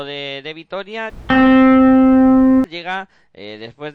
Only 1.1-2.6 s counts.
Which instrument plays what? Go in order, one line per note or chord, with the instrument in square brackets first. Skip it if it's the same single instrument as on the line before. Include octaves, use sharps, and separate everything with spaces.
[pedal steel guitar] C4